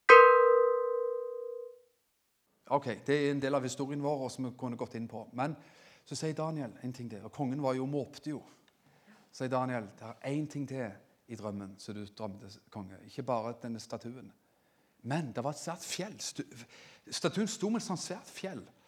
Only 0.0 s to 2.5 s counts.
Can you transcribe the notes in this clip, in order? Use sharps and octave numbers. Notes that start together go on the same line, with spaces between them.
A#4 B4 C6 D#6 G6 B6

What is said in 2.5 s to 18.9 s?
Ok, Det er en del av historien vår som vi kunne gått inn på. Men så sier Daniel en ting til. Og kongen var jo måpte jo. Så sier Daniel det er én ting til i drømmen som du drømte, konge. Ikke bare denne statuen. Men det var et svært fjell. Statuen sto med et sånt svært fjell.